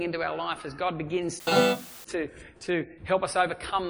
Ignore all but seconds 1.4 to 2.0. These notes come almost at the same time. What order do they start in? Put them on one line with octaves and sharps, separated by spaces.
E3 G3 B3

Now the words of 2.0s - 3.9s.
to, to help us overcome